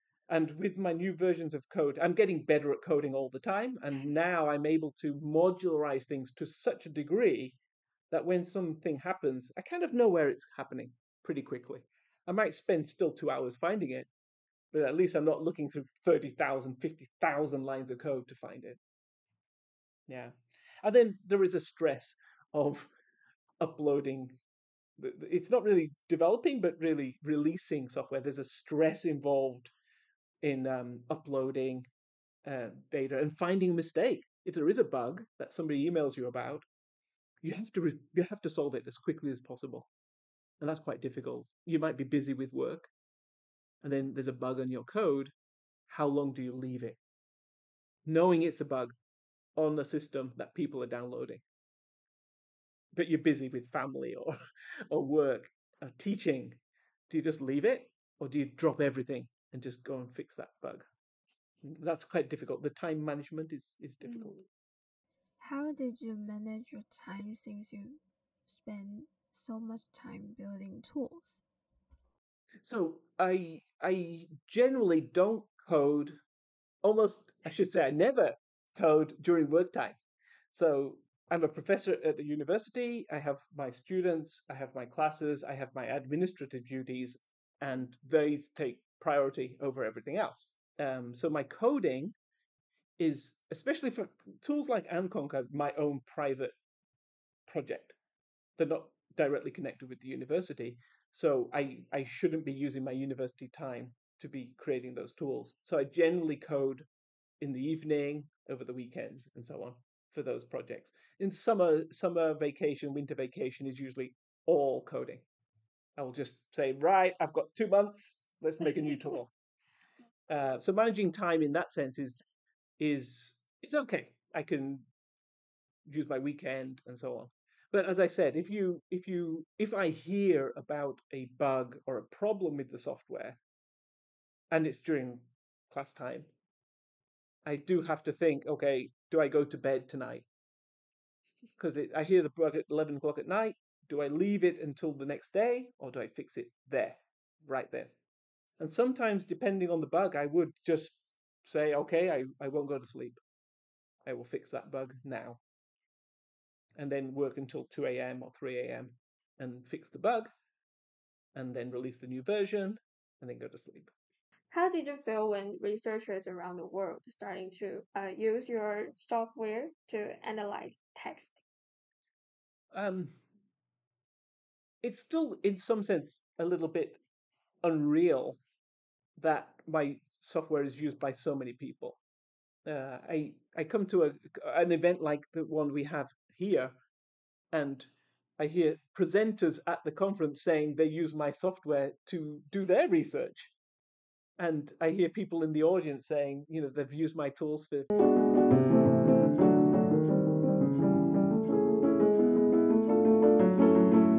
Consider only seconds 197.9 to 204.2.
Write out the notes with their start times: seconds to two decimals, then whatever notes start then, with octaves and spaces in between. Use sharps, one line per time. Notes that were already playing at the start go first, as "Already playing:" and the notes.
Already playing: G#3
197.99 B3 D4 F#4
198.17 G#3
198.34 B3 D4 F#4
198.51 C3
198.69 E3 A3 C4
198.86 C3
199.04 E3 A3 C4
199.21 D3
199.38 F#3 A3 D4 F#4
199.57 D3
199.73 F#3 A3 D4 F#4
199.91 D#3
200.08 G3 C4
200.26 D#3
200.43 G3 C4
200.61 C#3
200.78 E3 G3
200.96 C#3
201.13 E3 G3
201.30 A3
201.48 C#4 E4 G#4
201.65 A3
201.83 C#4 E4 G#4
202.00 G#3
202.18 B3 E4
202.36 G#3
202.52 B3 E4
202.70 A3
202.87 D4 F4 A4
203.05 A3
203.22 D4 F4 A4
203.39 F#3
203.58 A3 C#4 E4 A4
203.75 F#3
203.92 A3 C#4 E4 A4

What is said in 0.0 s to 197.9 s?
And with my new versions of code, I'm getting better at coding all the time. And now I'm able to modularize things to such a degree that when something happens, I kind of know where it's happening pretty quickly. I might spend still two hours finding it, but at least I'm not looking through 30,000, 50,000 lines of code to find it. Yeah. And then there is a stress of uploading. It's not really developing, but really releasing software. There's a stress involved in um, uploading uh, data and finding a mistake. If there is a bug that somebody emails you about, you have to re- you have to solve it as quickly as possible, and that's quite difficult. You might be busy with work, and then there's a bug on your code. How long do you leave it, knowing it's a bug on a system that people are downloading? But you're busy with family or or work or teaching. Do you just leave it, or do you drop everything and just go and fix that bug? That's quite difficult. The time management is is mm. difficult. How did you manage your time since you spend so much time building tools? So I I generally don't code. Almost, I should say, I never code during work time. So I'm a professor at the university. I have my students. I have my classes. I have my administrative duties, and these take priority over everything else. Um, so my coding is, especially for tools like AntConc, my own private project. They're not directly connected with the university. So I, I shouldn't be using my university time to be creating those tools. So I generally code in the evening, over the weekends, and so on. for those projects. In summer, summer vacation, winter vacation is usually all coding. I will just say, right, I've got two months. Let's make a new tool. Uh, so managing time in that sense is is is okay. I can use my weekend and so on. But as I said, if you if you if I hear about a bug or a problem with the software, and it's during class time, I do have to think, okay, do I go to bed tonight? Because I hear the bug at eleven o'clock at night. Do I leave it until the next day, or do I fix it there, right there? And sometimes, depending on the bug, I would just say, okay, I, I won't go to sleep. I will fix that bug now. And then work until 2 a.m. or 3 a.m. and fix the bug, and then release the new version, and then go to sleep. How did you feel when researchers around the world starting to uh, use your software to analyze text? Um, it's still, in some sense, a little bit unreal that my software is used by so many people. Uh, I I come to a an event like the one we have here, and I hear presenters at the conference saying they use my software to do their research. And I hear people in the audience saying, you know, they've used my tools for